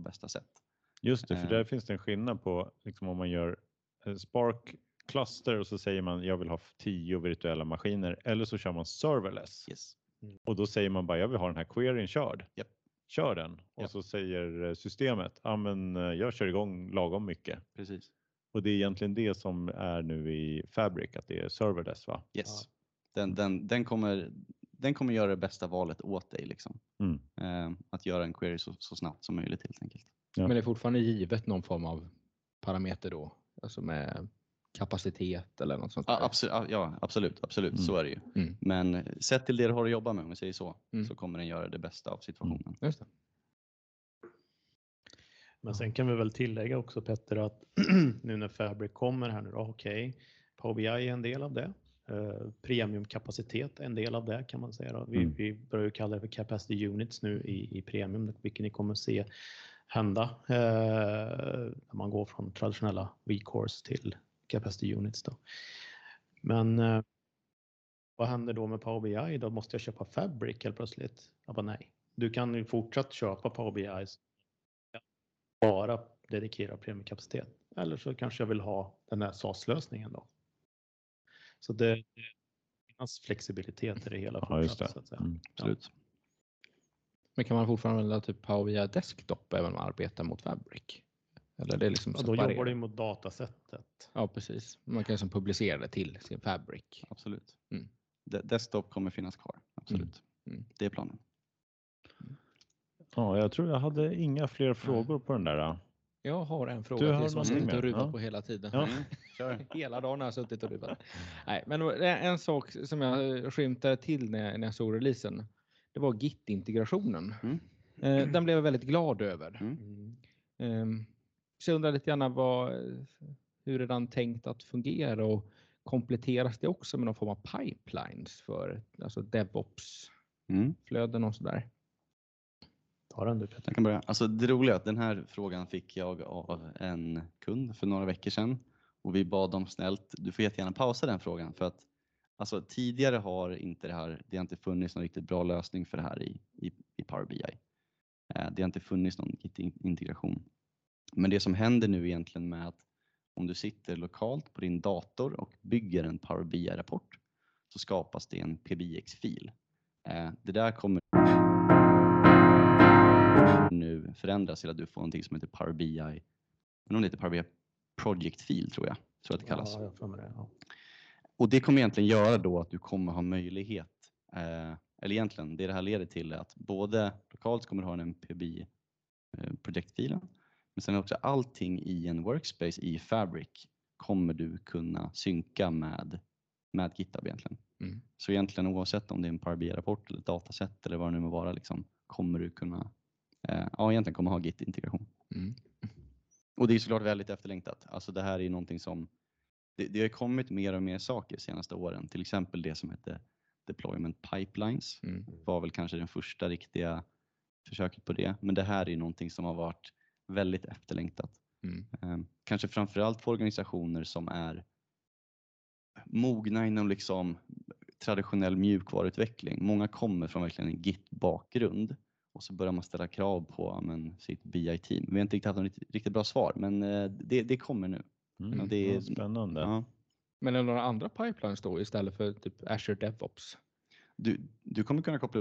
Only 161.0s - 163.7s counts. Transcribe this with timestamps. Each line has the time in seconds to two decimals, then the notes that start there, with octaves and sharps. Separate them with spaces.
161.13 A#1 G#2 F3 C4 D#4
161.69 A#1 G#2 F3 C4 D#4
162.24 A#1 G#2 F3 C4 D#4
162.79 A#1 G#2 F3 C4 D#4
163.35 G2 D3 G#3 D#4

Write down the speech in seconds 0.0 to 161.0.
bästa sätt? Just det, för Eh. där finns det en skillnad på liksom om man gör eh, Spark Cluster och så säger man jag vill ha tio virtuella maskiner eller så kör man serverless Yes. och då säger man bara jag vill ha den här queryn körd. Japp. Kör den och Japp. så säger eh, systemet ja men eh, jag kör igång lagom mycket Precis. och det är egentligen det som är nu i Fabric att det är serverless va? Yes. Den, den, den, kommer, den kommer göra det bästa valet åt dig. Liksom. Mm. Eh, att göra en query så, så snabbt som möjligt helt enkelt. Ja. Men det är fortfarande givet någon form av parameter då? Alltså med kapacitet eller något sånt? Ja, där? absolut, ja, absolut, absolut. Mm. så är det ju. Mm. Men sett till det du har att jobba med, om vi säger så, Mm. så kommer den göra det bästa av situationen. Just det. Men sen kan vi väl tillägga också Petter att nu när Fabric kommer här nu okej, Power BI är en del av det. Eh, premiumkapacitet en del av det kan man säga. Vi, Mm. vi börjar ju kalla det för capacity units nu i, i premium, vilket ni kommer se hända eh, när man går från traditionella V-cores till capacity units. Då. Men eh, vad händer då med Power BI? Då måste jag köpa Fabric helt plötsligt? Jag bara, nej, du kan ju fortsatt köpa Power BI bara dedikera premiumkapacitet. Eller så kanske jag vill ha den här SAS-lösningen då. Så det, det finns flexibilitet i det hela. Ja, just det. Så att säga. Mm. Absolut. Men kan man fortfarande använda typ Power BI Desktop även om man arbetar mot Fabric? Eller det är liksom Ja, då jobbar du mot datasättet. Ja, precis. Man kan liksom publicera det till sin Fabric. absolut. Mm. De- Desktop kommer finnas kvar. Absolut. Mm. Mm. Det är planen. Ja, jag tror jag hade inga fler frågor på den där. Jag har en Du fråga har till som jag någonting suttit och ruvat Ja. på hela tiden. Ja. Mm. Hela dagen har jag suttit och ruvat. Nej, men en sak som jag skymtade till när, när jag såg releasen. Det var Git-integrationen. Mm. Eh, Den blev jag väldigt glad över. Mm. Mm. Ehm, Så jag undrar lite grann vad, hur är den tänkt att fungera och kompletteras det också med någon form av pipelines för alltså DevOps-flöden Mm. och sådär? Ta den du Peter. Jag kan börja. Alltså det roliga är att den här frågan fick jag av en kund för några veckor sedan och vi bad dem snällt, du får jättegärna pausa den frågan för att alltså, tidigare har inte det här, det har inte funnits någon riktigt bra lösning för det här i, i, i Power BI. Eh, det har inte funnits någon integration. Men det som händer nu egentligen med att om du sitter lokalt på din dator och bygger en Power BI-rapport så skapas det en PBX-fil. Eh, Det där kommer